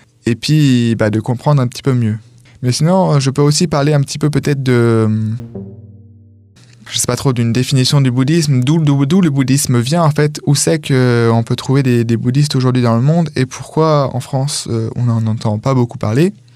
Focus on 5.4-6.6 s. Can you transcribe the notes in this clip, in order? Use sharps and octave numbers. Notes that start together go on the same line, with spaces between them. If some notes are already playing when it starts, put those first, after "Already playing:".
Already playing: A#2
G2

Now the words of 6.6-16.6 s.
je sais pas trop, d'une définition du bouddhisme, d'où le bouddhisme vient en fait, où c'est qu'on peut trouver des, bouddhistes aujourd'hui dans le monde et pourquoi en France euh, on n'en entend pas beaucoup parler.